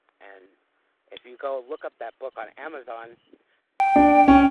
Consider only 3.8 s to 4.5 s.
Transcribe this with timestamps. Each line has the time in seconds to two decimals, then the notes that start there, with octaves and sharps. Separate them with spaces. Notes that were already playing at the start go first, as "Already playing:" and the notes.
Already playing: G5
3.96 D4
4.28 C#4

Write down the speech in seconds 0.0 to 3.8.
And if you go look up that book on Amazon,